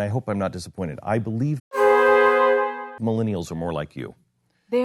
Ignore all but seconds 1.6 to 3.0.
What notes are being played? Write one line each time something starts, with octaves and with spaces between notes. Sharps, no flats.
B3 G#4 B4 C5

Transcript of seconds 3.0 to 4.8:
millennials are more like you. They